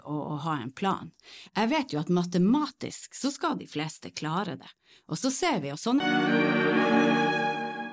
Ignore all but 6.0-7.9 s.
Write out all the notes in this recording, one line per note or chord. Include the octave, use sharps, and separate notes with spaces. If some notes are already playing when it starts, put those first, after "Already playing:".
Already playing: D#3 F#3 A#3 D4 F#5
G5
G#5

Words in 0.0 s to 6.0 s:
og å ha en plan. Jeg vet jo at matematisk så skal de fleste klare det. Og så ser vi, og sånn